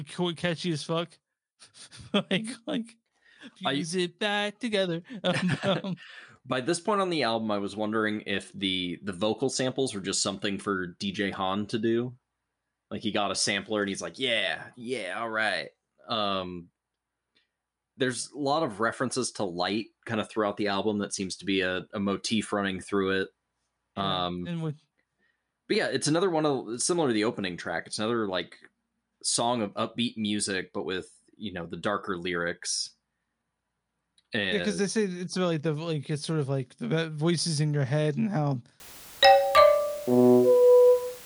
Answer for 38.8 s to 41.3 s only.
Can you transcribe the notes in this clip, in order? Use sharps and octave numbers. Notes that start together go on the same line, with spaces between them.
C#5 G5
D5 D#5 D6
B2
B4